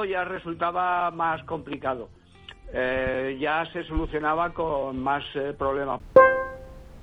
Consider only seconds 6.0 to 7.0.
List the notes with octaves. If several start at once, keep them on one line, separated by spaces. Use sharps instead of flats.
C5